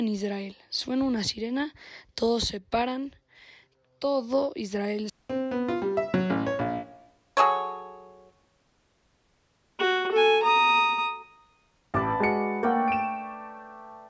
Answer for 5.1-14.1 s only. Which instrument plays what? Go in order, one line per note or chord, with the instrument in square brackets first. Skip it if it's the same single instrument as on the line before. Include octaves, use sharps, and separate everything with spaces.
[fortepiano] C4
B3
F4
G3
E5
F#3
A1
C#5
A#1
[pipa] F#3 G#4 A4 C#5
[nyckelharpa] F#4
A4 G#5
A#5 D#6
[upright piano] A1 D6 [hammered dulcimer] B4 D5 A5
[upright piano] G#3 F#4 C#7
[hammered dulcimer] A3 D5 G5 [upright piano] A#3 F#5
[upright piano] D7 E7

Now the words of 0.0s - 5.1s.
en Israel. Suena una sirena, todos se paran, todo Israel